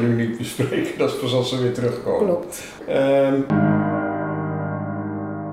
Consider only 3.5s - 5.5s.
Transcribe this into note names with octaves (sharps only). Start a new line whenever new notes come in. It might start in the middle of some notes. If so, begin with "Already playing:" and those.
Already playing: G#1 G2 D#3 G#3